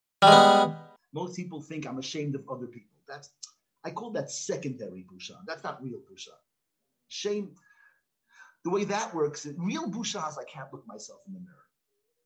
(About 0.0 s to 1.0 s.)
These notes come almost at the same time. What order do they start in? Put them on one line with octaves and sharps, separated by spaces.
G3 G#3 B3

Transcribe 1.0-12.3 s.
Most people think I'm ashamed of other people. That's I call that secondary busha. That's not real busha. Shame. The way that works, real busha is I can't look myself in the mirror.